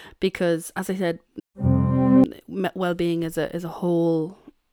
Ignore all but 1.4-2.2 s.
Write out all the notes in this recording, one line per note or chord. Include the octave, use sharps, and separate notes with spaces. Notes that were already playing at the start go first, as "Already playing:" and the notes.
F2 C3 G3 C4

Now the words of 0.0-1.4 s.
because as i said